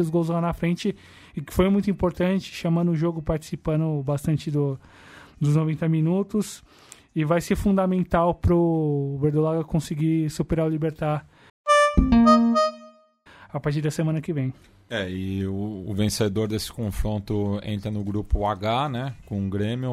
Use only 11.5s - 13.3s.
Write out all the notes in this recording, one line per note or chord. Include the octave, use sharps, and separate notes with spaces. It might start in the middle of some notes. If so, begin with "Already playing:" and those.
D5
C4
A#3
D#5
D#5